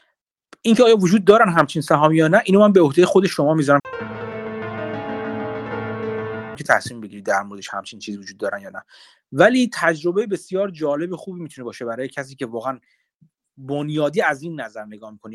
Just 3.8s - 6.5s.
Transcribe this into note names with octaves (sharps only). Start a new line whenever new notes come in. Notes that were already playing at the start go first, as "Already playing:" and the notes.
C5
A#4
A2 A4
A3
A4
A3
A2
A2 F4
A3 D#4
A3 C#4
A2 C4
A2 C#4
A2 D#4
A3 C#4
A4
A2 A#4
A3
A3
A2
A2